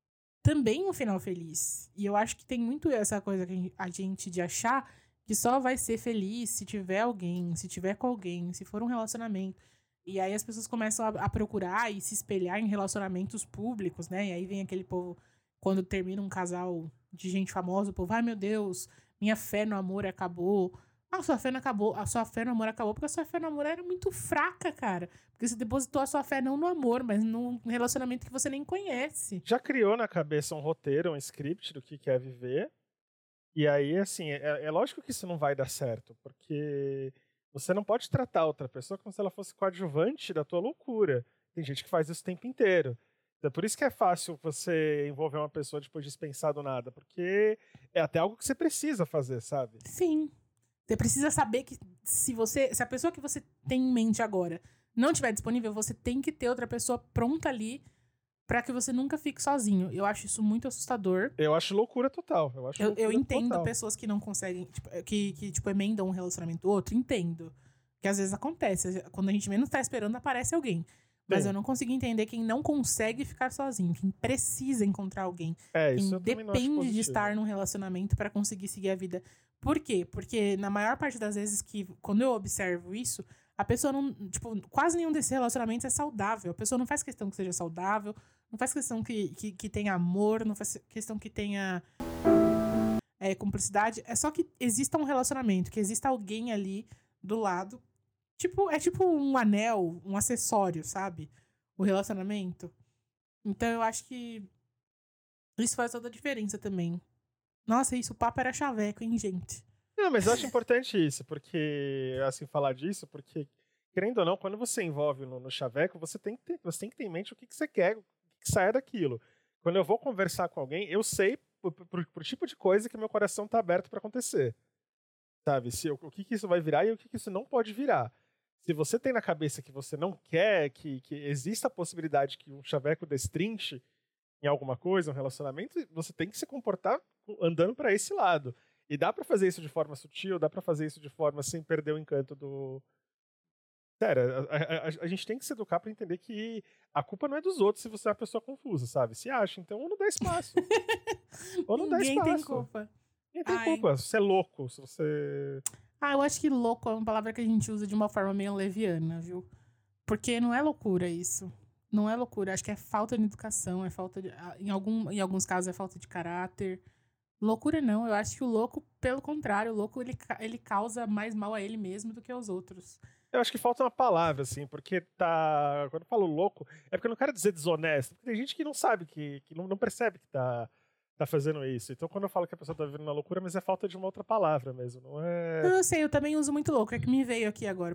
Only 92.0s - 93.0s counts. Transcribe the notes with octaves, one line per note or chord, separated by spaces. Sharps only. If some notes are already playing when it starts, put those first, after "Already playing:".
Already playing: E2
A2 E4 G4
A2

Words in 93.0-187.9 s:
é, cumplicidade. É só que exista um relacionamento, que exista alguém ali do lado. Tipo, é tipo um anel, um acessório, sabe? O relacionamento. Então eu acho que isso faz toda a diferença também. Nossa, isso, o papo era chaveco, hein, gente? Não, mas eu acho importante isso, porque, assim, falar disso, porque, querendo ou não, quando você envolve no, chaveco, você tem, que ter, você tem que ter em mente o que, que você quer, o que, que saia daquilo. Quando eu vou conversar com alguém, eu sei pro tipo de coisa que meu coração tá aberto para acontecer. Sabe? Se, o, o que, que isso vai virar e o que, que isso não pode virar. Se você tem na cabeça que você não quer que, que exista a possibilidade que um chaveco destrinche em alguma coisa, um relacionamento, você tem que se comportar andando para esse lado. E dá pra fazer isso de forma sutil, dá pra fazer isso de forma sem perder o encanto do. Sério, a, a- a- a gente tem que se educar pra entender que a culpa não é dos outros se você é uma pessoa confusa, sabe? Se acha, então ou não dá espaço. ou não Ninguém dá tem espaço. culpa. Ninguém tem Ai. culpa. Se você é louco, se você. Ah, eu acho que louco é uma palavra que a gente usa de uma forma meio leviana, viu? Porque não é loucura isso. Não é loucura. Acho que é falta de educação, é falta de. ah, Em, algum, em alguns casos é falta de caráter. Loucura não. Eu acho que o louco, pelo contrário, o louco ele, ele causa mais mal a ele mesmo do que aos outros. Eu acho que falta uma palavra, assim, porque tá. Quando eu falo louco, é porque eu não quero dizer desonesto, porque tem gente que não sabe, que, que não, não percebe que tá, tá fazendo isso. Então, quando eu falo que a pessoa tá vivendo na loucura, mas é falta de uma outra palavra mesmo, não é. Não, eu sei, eu também uso muito louco. É que me veio aqui agora.